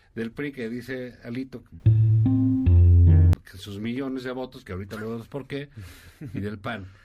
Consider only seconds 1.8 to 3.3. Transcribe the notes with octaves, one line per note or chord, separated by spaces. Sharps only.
A2
C4
F2
D#3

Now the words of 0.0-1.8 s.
del PRI, que dice Alito,